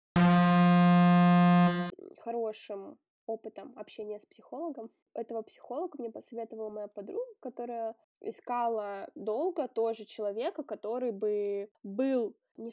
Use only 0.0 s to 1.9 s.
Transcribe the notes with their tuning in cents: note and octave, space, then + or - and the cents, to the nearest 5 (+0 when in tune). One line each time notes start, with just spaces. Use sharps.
F3 +15